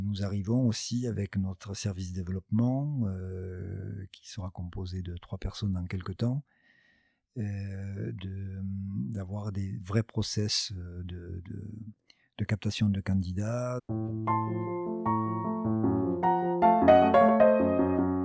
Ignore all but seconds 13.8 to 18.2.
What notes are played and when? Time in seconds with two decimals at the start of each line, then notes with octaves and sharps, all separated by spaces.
13.89 A2
14.08 A2
14.27 A2 A5 C6
14.47 F3
14.67 F3
14.86 A3
15.06 A2 A#5 C#6
15.26 F3
15.44 A3
15.64 A2
15.84 F#2
16.03 F3
16.22 F3 F#5 A#5
16.42 F3
16.62 A3 F5 A5
16.82 F#2
16.88 D#5 F#5
17.02 A3
17.14 C#5 F5
17.21 A3
17.28 C#5
17.40 A3 C5 D#5
17.60 F#2
17.79 F#2
17.98 F#2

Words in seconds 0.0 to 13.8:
nous arrivons aussi avec notre service développement, euh, qui sera composé de trois personnes dans quelques temps, euh, d'avoir des vrais process euh, de, captation de candidats,